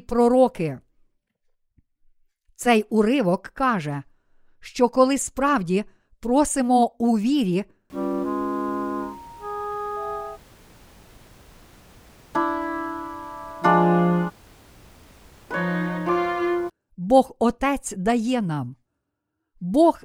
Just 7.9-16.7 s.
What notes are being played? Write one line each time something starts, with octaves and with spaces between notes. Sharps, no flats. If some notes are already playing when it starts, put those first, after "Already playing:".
G3 C#4 F4 B4
G#3
A#5
G#4
E5 G5
D4 E4
F3 G#3 D4 F4
F3 D#4 B4 C#5
F3 F4 D6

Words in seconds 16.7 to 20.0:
Бог Отець дає нам. Бог